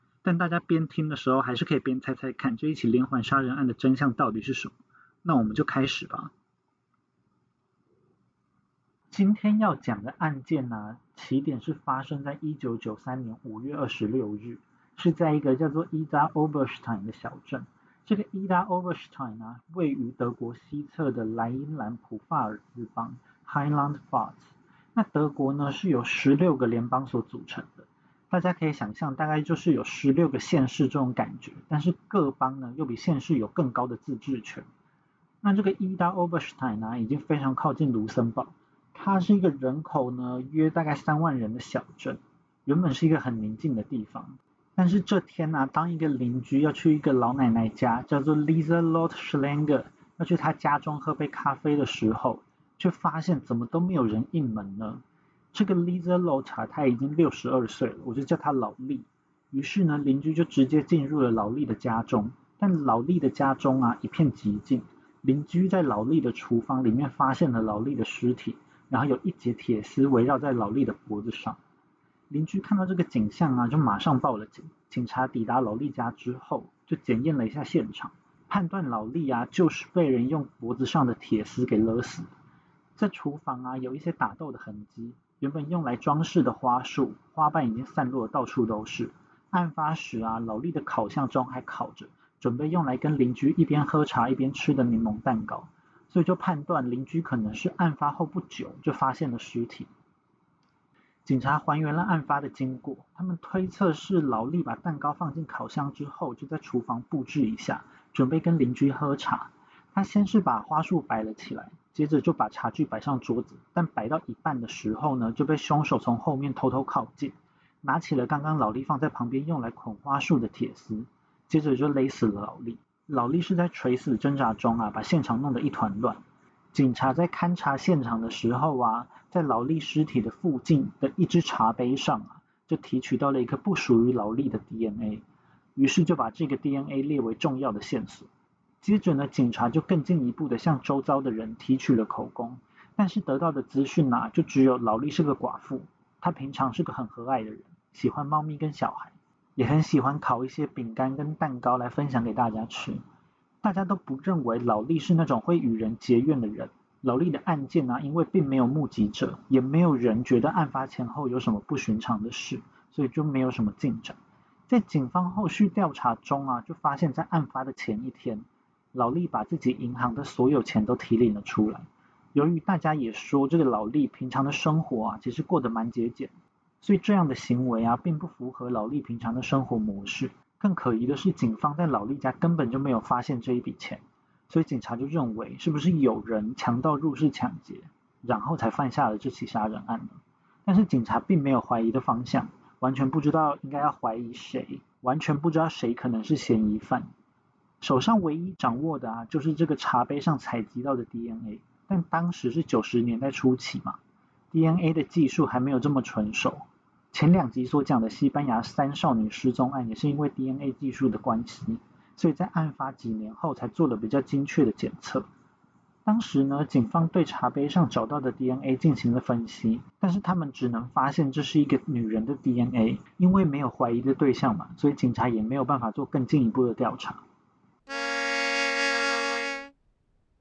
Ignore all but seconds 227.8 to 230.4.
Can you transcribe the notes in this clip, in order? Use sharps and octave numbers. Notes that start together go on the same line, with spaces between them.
A#3 C#4